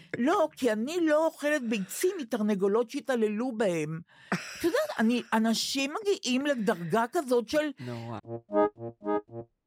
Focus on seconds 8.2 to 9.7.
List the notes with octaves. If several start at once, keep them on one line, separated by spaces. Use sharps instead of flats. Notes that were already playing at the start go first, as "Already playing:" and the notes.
A#2
G#3 D#4 G#4
A#2
G#3 D#4 G#4
A#2